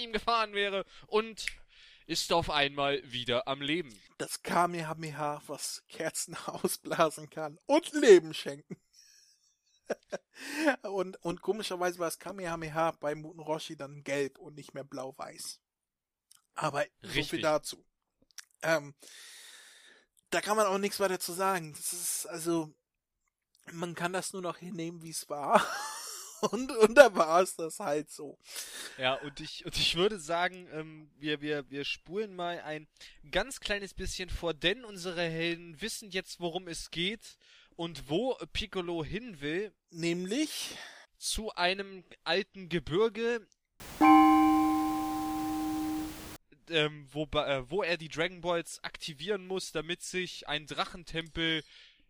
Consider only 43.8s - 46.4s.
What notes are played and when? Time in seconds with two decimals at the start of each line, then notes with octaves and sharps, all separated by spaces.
44.01 D#4 G5 C6 D7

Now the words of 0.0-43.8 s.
ihm gefahren wäre und ist auf einmal wieder am Leben. Das Kamehameha, was Kerzen ausblasen kann und Leben schenken. und, und komischerweise war das Kamehameha bei Muten Roshi dann gelb und nicht mehr blau-weiß. Aber so viel Richtig. dazu. Ähm, da kann man auch nichts weiter zu sagen. Das ist, also, man kann das nur noch hinnehmen, wie es war. Und, und da war es das halt so. Ja, und ich, und ich würde sagen, ähm, wir, wir, wir spulen mal ein ganz kleines bisschen vor, denn unsere Helden wissen jetzt, worum es geht und wo Piccolo hin will, Nämlich, zu einem alten Gebirge,